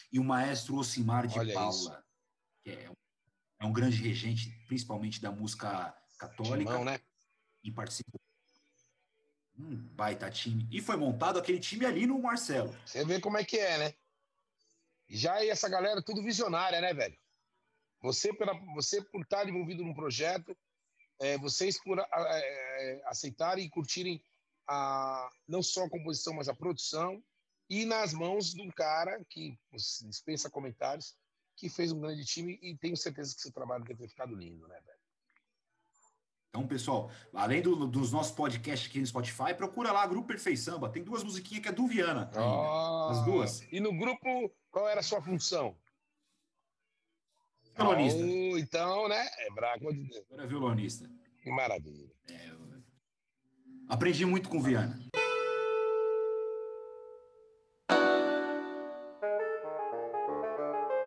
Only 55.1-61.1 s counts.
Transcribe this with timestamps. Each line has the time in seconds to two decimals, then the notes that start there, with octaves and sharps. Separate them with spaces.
55.14 A4 B4
57.90 B3 D4 E4 F#4
59.22 G#3
59.39 A4
59.64 D#3
59.79 G#4
59.92 A#2
60.13 G#4
60.28 D2
60.43 A3
60.58 D3
60.73 G#4
60.90 C5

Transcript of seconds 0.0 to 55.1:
e o maestro Ocimar de Olha Paula, isso. que é, é, um grande regente, principalmente da música católica. Timão, né? E participou um baita time. E foi montado aquele time ali no Marcelo. Você vê como é que é, né? Já essa galera tudo visionária, né, velho? Você, pela, você por estar envolvido num projeto, é, vocês por é, aceitarem e curtirem a, não só a composição, mas a produção, e nas mãos de um cara que dispensa comentários, que fez um grande time e tenho certeza que seu trabalho deve ter ficado lindo, né, velho? Então, pessoal, além do, dos nossos podcasts aqui no Spotify, procura lá Grupo Samba. Tem duas musiquinhas que é do Viana. As duas. E no grupo, qual era a sua função? Violonista. Então, né? É Deus. Era violonista. Que maravilha. É, aprendi muito com o Viana.